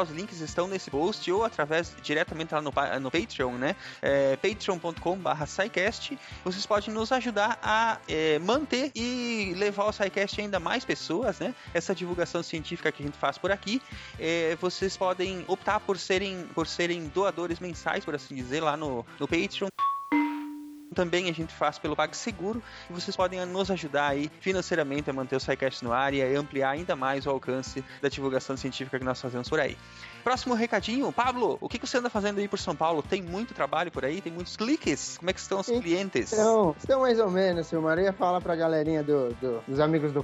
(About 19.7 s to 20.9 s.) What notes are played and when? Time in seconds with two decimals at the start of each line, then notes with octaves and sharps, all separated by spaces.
19.79 C#6
20.12 D4